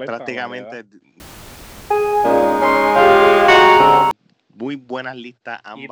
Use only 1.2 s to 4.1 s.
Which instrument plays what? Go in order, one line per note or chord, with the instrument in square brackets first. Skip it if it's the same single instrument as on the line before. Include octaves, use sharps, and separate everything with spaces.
[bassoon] G#4
[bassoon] A#2 [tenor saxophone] G#3 [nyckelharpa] C#4 [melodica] D#4
[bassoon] C#4 [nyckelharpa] C6
[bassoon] C#3 [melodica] F4 G5 [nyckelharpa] G4 F5
[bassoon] G#3 [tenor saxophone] F#4 [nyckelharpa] A#5
[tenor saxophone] D3 [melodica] C4 C#4